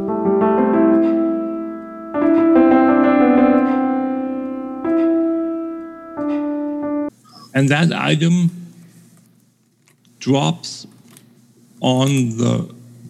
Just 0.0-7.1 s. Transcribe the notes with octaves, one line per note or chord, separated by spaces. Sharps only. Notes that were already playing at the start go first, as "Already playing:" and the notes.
Already playing: G3 E4
A3
G3
A3
C4
E4
D4
E4
E4
C4
C4
D4
D4
B3
C4
E4
D4
D4